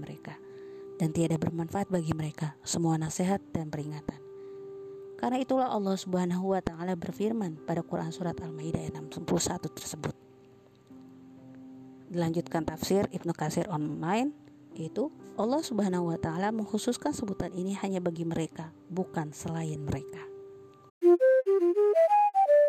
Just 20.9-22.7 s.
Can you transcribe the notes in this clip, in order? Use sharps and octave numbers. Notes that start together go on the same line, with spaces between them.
F4
C5
G4
F4
G#4
E5
G#5
G5
D5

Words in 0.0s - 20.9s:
mereka dan tiada bermanfaat bagi mereka semua nasihat dan peringatan. Karena itulah Allah Subhanahu wa taala berfirman pada Quran surat Al-Maidah ayat 61 tersebut. Dilanjutkan tafsir Ibnu Katsir online yaitu Allah Subhanahu wa taala mengkhususkan sebutan ini hanya bagi mereka, bukan selain mereka.